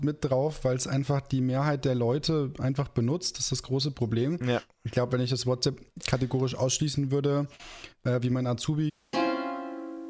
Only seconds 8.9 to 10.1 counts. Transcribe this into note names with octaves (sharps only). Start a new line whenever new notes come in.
C4 C#4 E4 F4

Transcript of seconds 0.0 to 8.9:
mit drauf, weil es einfach die Mehrheit der Leute einfach benutzt. Das ist das große Problem. Ja. Ich glaube, wenn ich das WhatsApp kategorisch ausschließen würde, äh, wie mein Azubi,